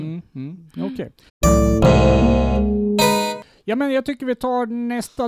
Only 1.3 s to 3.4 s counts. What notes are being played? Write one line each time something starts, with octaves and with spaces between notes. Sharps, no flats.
C2 A2 E3 F#3 D5
C2 G#2 C3 E3 G3
A#3
G#3
D#4 B4